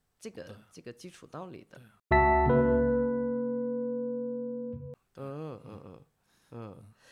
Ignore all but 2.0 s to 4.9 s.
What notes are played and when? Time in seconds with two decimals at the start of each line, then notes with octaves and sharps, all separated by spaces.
2.11 C#2 F#4 E5 A5 B6
2.46 C#3 A#3 B4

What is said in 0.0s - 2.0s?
这个这个基础道理的。